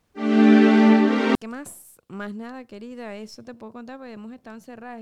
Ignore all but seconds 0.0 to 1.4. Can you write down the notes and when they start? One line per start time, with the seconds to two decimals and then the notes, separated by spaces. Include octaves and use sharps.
0.14 A3 D4 G4
1.02 A3 C4 G4 A#4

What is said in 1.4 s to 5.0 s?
¿Qué más? Más nada, querida. Eso te puedo contar porque hemos estado encerradas.